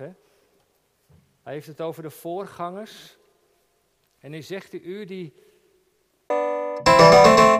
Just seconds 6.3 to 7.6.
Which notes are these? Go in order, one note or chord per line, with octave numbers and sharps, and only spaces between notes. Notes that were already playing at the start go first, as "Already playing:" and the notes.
Already playing: B3 D4
C4 E4
E3 G3
G3 B3
A3 C4
A3 C4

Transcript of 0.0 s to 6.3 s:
Hè? Hij heeft het over de voorgangers. En hij zegt u die,